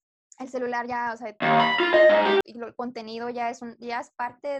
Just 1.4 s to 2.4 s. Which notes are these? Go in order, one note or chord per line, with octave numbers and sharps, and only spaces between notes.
D#2
B5
F4
D#5
G#2
G4